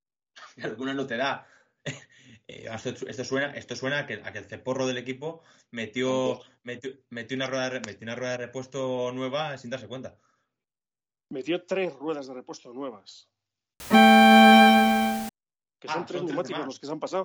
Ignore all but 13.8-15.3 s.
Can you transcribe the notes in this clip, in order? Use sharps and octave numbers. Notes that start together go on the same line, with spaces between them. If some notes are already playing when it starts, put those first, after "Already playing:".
A3 G5